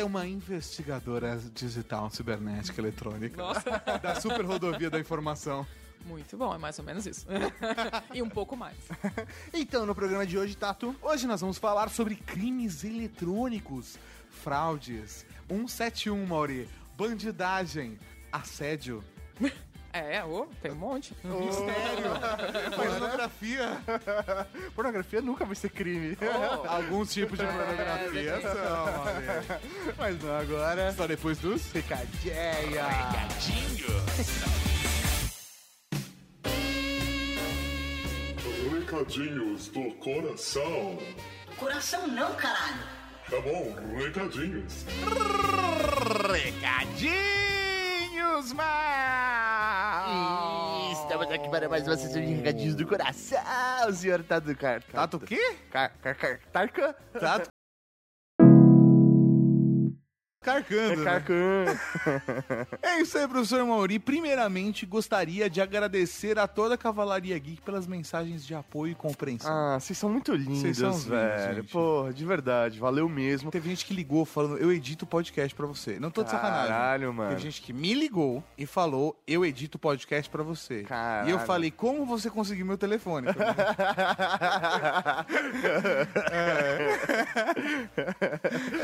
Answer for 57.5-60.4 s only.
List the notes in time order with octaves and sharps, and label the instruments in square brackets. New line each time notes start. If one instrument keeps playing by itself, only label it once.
[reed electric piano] C#3 F3 G#3 B3 E4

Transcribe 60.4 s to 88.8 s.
carcando, né? Carcan. É isso aí, professor Mauri. Primeiramente, gostaria de agradecer a toda a Cavalaria Geek pelas mensagens de apoio e compreensão. Ah, vocês são muito lindos, Vocês são lindos, velho. gente. Porra, de verdade, valeu mesmo. Teve gente que ligou falando, eu edito podcast pra você. Não tô de sacanagem. Caralho, mano. Teve gente que me ligou e falou, eu edito podcast pra você. Caralho. E eu falei, como você conseguiu meu telefone? É.